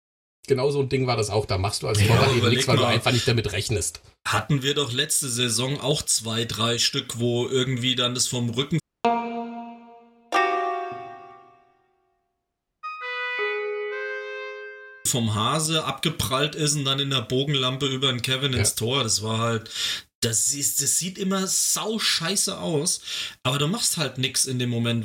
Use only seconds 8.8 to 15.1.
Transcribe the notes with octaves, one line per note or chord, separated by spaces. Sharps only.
A#3
F#4 G4 F5
D#6
B4 F#6
G#4 C#7
C5